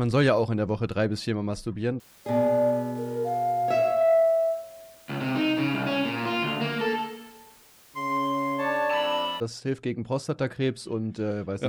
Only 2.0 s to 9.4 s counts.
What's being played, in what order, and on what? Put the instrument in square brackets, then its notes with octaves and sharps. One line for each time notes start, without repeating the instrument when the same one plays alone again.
[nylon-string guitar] B2 G#4 [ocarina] D5
[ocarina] A#4
F5
[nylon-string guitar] C#5 E5
[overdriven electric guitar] C#2
C3
D#4
C#3
C2
C#4
A#2
F4
D2
A#3
A4
[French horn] C#3 [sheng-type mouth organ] C6
[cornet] D4 [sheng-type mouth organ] C#5 A5
[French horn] F2 [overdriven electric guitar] A5 B5 [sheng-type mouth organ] E6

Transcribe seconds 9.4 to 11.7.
Das hilft gegen Prostatakrebs und, äh, weiß Ja.